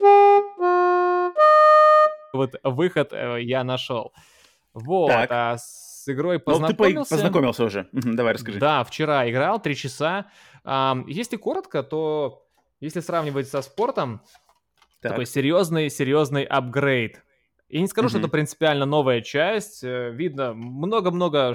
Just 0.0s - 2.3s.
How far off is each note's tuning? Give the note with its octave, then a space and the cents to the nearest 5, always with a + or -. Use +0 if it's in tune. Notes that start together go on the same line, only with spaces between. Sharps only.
G#4 -45
F4 +40
D#5 -25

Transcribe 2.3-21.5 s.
вот выход э, я нашел. Вот, Так. а с игрой Ну, ты по- познакомился. познакомился уже. Давай, расскажи. Да, вчера играл, три часа. Если коротко, то если сравнивать со спортом, Так. такой серьезный, серьезный апгрейд. Я не скажу, что Мгм. это принципиально новая часть. э, Видно много-много,